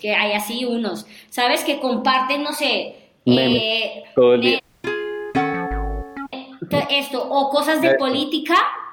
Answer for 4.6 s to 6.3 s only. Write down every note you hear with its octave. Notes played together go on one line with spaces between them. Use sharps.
F4 G#4
D#3 C#4 A4 F#5
F3
G#1
C#4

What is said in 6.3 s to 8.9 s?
esto, o cosas de política,